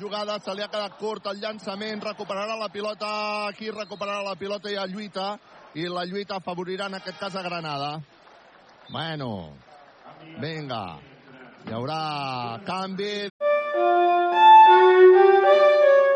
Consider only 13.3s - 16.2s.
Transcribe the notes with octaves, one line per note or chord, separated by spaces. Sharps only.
D5
F4
A5
F#4
G4
D5
C#5